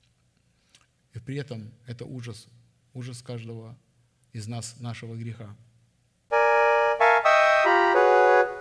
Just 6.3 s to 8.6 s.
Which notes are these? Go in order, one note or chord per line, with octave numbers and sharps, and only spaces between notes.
A#4 D5 G#5
A#4 E5 F5 G#5 A5 C#6
D#5 E5 G5 C#6 D#6 E6
F4 G4 A#5 B5
F#4 G#4 B4 C#5